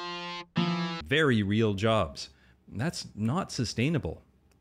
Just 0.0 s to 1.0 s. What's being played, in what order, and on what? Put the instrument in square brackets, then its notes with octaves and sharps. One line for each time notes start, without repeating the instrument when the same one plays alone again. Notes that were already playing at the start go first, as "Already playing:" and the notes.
Already playing: [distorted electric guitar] F3
[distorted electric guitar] E3 [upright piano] F3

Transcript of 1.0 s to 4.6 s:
very real jobs. That's not sustainable.